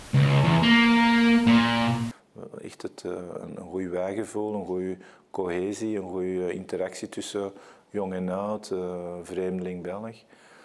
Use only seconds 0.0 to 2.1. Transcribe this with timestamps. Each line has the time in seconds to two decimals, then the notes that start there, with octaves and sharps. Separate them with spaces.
0.14 C#2
0.44 E2
0.63 A#3
1.47 A#2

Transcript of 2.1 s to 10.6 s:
Echt het, uh, een goed wijgevoel, een goede cohesie, een goede interactie tussen jong en oud, vreemdeling, Belg.